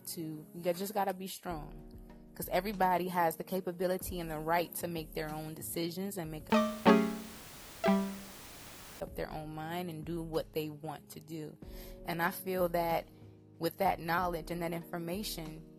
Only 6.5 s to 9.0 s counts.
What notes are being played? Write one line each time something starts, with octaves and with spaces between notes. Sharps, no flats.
A3 D#5 D6
F#3 A3 C#4 G4 G#4
G3 G4 E5